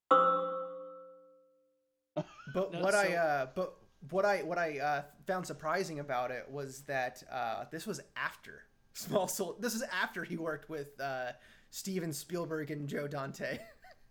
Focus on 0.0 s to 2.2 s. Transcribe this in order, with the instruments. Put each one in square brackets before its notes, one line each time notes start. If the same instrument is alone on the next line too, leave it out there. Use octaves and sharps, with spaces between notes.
[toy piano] D4 C5 C#6 D#6 E6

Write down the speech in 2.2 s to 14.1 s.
But No, what I uh, but what I what I uh, found surprising about it was that uh, this was after Small Soul. This is after he worked with uh, Steven Spielberg and Joe Dante.